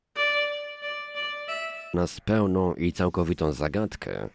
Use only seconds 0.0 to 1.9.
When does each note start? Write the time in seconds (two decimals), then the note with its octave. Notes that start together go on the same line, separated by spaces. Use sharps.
0.16 D5
0.82 D5
1.15 D5
1.48 E5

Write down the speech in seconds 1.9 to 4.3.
nas pełną i całkowitą zagadkę.